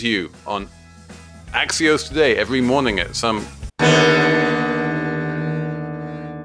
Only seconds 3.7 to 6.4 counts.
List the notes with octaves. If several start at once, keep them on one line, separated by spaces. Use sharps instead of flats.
D#2 D3 B3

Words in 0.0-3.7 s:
to you on Axios today every morning at some